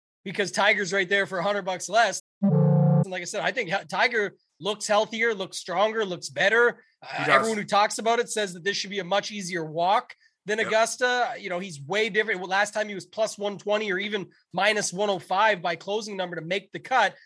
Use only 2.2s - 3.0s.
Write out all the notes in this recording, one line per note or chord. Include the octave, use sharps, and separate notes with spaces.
G3
D3 F3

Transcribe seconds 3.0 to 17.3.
And like I said, I think Tiger looks healthier, looks stronger, looks better. Uh, everyone who talks about it says that this should be a much easier walk than yep. Augusta. You know, he's way different. Well, last time he was plus 120 or even minus 105 by closing number to make the cut.